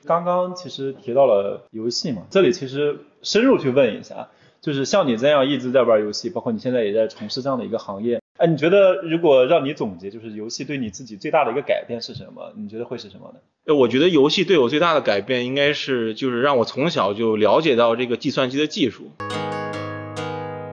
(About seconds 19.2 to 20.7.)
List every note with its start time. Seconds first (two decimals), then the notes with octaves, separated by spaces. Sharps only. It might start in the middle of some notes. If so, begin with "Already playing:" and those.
Already playing: G#2 B4 C#5
19.30 D#3 G#3 B3 F#5
19.52 C#5
19.73 G#2 C#5
20.16 D#3 G#3 B3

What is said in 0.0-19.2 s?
刚刚其实提到了游戏嘛，这里其实深入去问一下，就是像你这样一直在玩游戏，包括你现在也在从事这样的一个行业。哎，你觉得如果让你总结，就是游戏对你自己最大的一个改变是什么？你觉得会是什么呢？呃，我觉得游戏对我最大的改变应该是，就是让我从小就了解到这个计算机的技术。